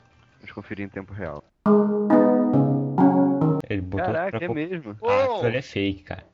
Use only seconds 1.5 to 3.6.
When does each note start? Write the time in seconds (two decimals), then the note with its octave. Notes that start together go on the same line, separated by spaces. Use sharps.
1.66 G#3
2.10 B3 D#4
2.53 C#3
2.98 F#3 C#4
3.41 D#3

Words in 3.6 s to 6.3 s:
Ele botou Caraca, pra é mesmo? Ah, aquilo ali é fake, cara.